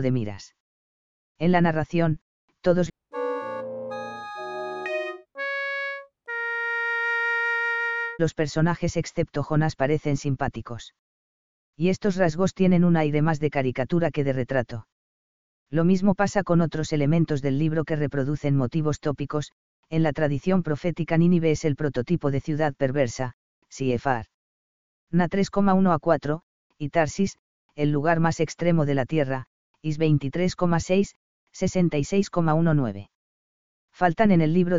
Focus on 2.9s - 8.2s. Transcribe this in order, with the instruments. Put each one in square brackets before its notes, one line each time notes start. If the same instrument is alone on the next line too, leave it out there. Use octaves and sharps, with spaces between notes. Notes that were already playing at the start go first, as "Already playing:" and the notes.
[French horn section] C#4 B4 [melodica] D4 C#5
[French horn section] F2 A#2 [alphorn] C5
[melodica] G#5 D#6
[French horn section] D#2 D#5 [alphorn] F#4
[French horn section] F4 [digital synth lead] D#5
[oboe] C#5
A#4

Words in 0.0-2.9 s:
de miras. En la narración, todos